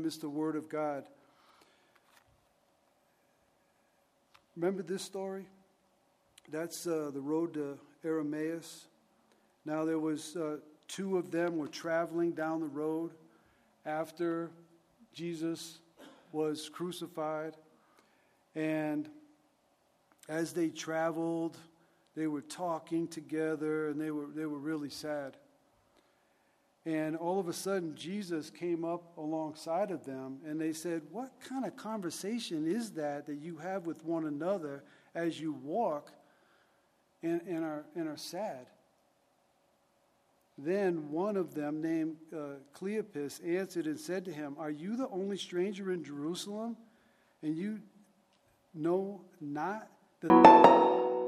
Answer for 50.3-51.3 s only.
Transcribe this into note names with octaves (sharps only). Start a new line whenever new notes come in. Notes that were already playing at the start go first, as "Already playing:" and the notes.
Already playing: F#3 B3 E4
A5
A#5